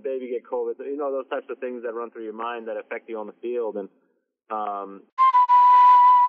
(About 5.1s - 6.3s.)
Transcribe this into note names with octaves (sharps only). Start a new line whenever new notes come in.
C6
B5
B5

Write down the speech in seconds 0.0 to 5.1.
baby get COVID? You know, those types of things that run through your mind that affect you on the field. And um,